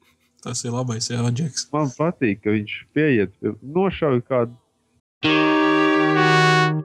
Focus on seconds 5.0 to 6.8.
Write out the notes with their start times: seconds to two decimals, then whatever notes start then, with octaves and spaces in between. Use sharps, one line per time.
5.25 D#3 G4 C#5
6.17 F#4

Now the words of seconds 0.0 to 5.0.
Tas ir labais, jā, Džeks. man patīk, ka viņš pieiet, nošauja kādu